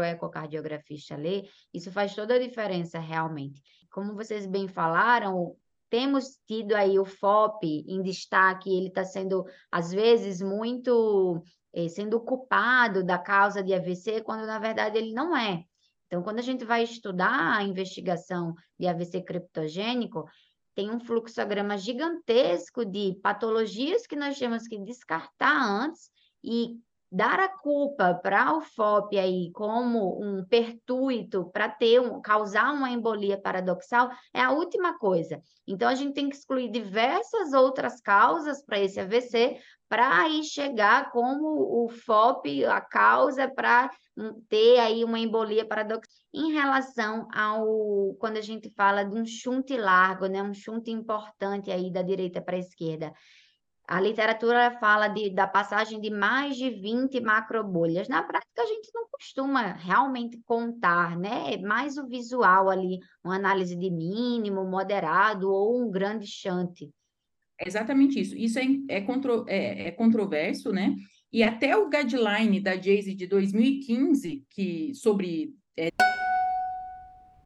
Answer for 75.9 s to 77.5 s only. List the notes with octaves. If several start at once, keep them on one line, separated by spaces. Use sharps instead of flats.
F#5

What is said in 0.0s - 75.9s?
ecocardiografista ler, isso faz toda a diferença realmente. Como vocês bem falaram, temos tido aí o FOP em destaque, ele está sendo, às vezes, muito é, sendo culpado da causa de AVC, quando na verdade ele não é. Então, quando a gente vai estudar a investigação de AVC criptogênico, tem um fluxograma gigantesco de patologias que nós temos que descartar antes e dar a culpa para o FOP aí como um pertuito para ter um, causar uma embolia paradoxal é a última coisa. Então a gente tem que excluir diversas outras causas para esse AVC para aí chegar como o FOP, a causa para ter aí uma embolia paradoxal. Em relação ao quando a gente fala de um chunte largo, né, um chunte importante aí da direita para a esquerda. A literatura fala de, da passagem de mais de 20 macrobolhas. Na prática, a gente não costuma realmente contar, né? É mais o visual ali, uma análise de mínimo, moderado ou um grande chante. É exatamente isso. Isso é, é, contro, é, é controverso, né? E até o guideline da JASE de 2015, que, sobre é,